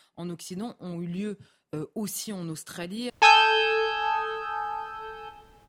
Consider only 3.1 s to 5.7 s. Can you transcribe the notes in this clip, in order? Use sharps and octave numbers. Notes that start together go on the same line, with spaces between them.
A4 G#5 D#6 E6 G6